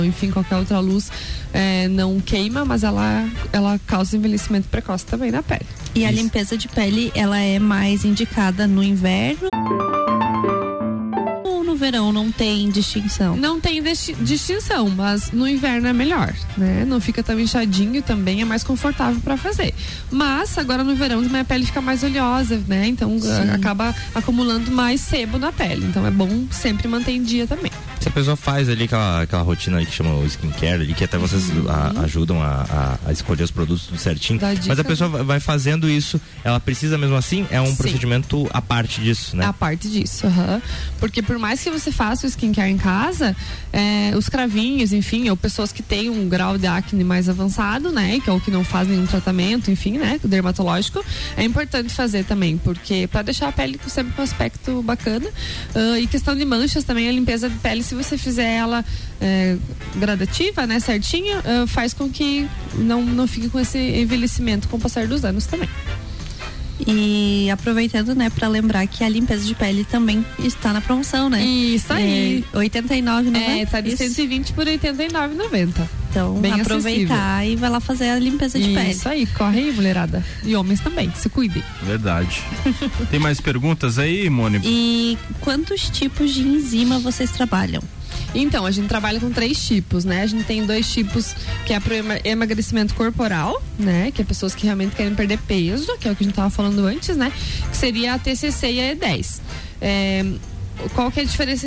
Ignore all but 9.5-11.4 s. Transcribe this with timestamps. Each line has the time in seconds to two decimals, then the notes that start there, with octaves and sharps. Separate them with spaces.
9.53 A2 A5
9.66 G3 C6
9.80 D6
9.88 D4
9.93 D6
10.07 A2 C6
10.21 A2 A5
10.34 C6
10.44 G3 D6
10.62 D4 D6
10.80 A2
10.99 A2
11.13 G5
11.17 G3 A5
11.27 E5